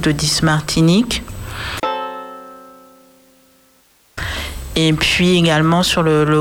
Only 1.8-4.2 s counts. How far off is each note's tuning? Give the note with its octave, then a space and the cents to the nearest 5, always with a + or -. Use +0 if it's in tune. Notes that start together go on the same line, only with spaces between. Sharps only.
F#3 +0 C4 +5 A4 -20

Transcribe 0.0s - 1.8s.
de Dis Martinique.